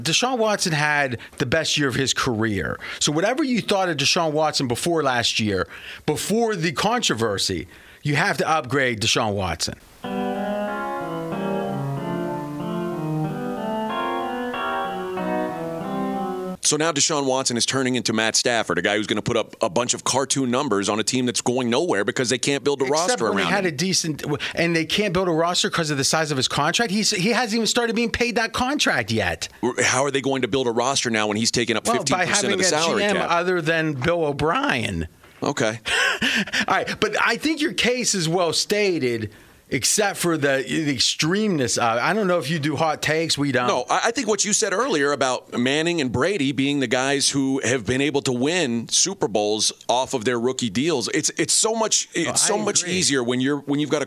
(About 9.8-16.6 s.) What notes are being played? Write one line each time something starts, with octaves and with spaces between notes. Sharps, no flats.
G3 B3
G#3
C#4 F4
E3
G3 A#3 C#4
C#3
F3 A3 D4
D3
F3 A3
D#3
G3 B3
A3
C4 F4 A#4 C#5
B3
E4 G4 A#4 C#5
F#3
B3 D#4 F#4
E3
G3 C4
F#3